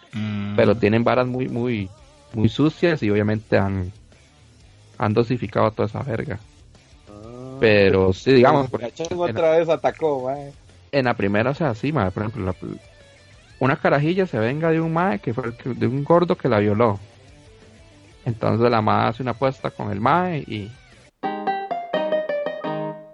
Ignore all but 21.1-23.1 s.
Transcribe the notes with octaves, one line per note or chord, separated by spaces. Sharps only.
G#3 D#4 G4
G4
F5
G3 C4 D#4 D#5
D#5
D5
D#5
D#3 G#3 D#4 D#5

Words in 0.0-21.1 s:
Mm, pero tienen varas muy, muy, muy sucias y obviamente han, han dosificado toda esa verga. Pero sí, digamos, Gachán otra vez atacó, ma. en la primera, o sea, sí, mae, por ejemplo, la- una carajilla se venga de un mae que fue de un gordo que la violó. Entonces la mae hace una apuesta con el mae y,